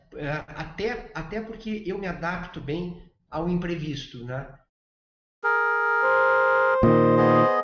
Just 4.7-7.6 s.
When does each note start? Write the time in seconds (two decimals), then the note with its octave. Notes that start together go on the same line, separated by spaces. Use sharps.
5.44 G#4 A#4
6.03 C5
6.83 A#2 D#3 D#5
7.17 B3 G#4 D#5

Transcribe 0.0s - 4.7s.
É, até, até porque eu me adapto bem ao imprevisto, né?